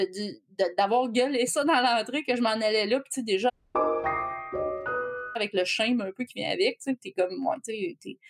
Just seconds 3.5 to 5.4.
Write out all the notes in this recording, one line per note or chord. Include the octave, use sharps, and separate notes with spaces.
F4 A#4 C5 D#5 G#5 D6
E5 G5 C#6 D#6 A#6 C7
F#4 C#5 D#5
B4 D#6 F#6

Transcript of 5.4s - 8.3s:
avec le shame un peu qui vient avec, tu sais, t'es comme, moi, tu sais,